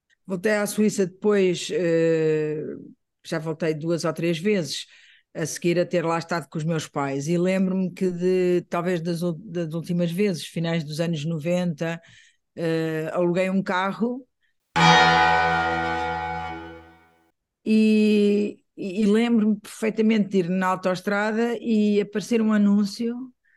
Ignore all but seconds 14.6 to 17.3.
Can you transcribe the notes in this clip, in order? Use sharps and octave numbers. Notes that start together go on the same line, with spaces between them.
E2 B3 A#4